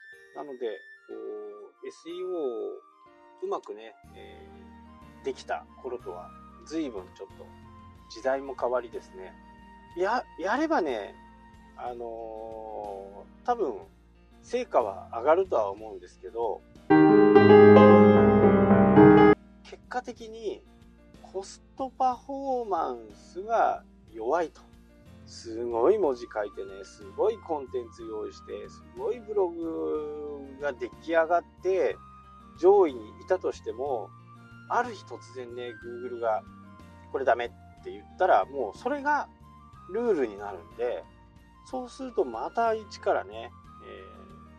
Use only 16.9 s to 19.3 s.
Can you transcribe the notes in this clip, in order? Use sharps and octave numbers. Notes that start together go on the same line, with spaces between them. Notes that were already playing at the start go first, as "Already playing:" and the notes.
Already playing: D#3 G4
G#3
G#2 G4
G#4
G#2
G#4 C5
G3
C2
G3
C2
D#3 G#4
G#4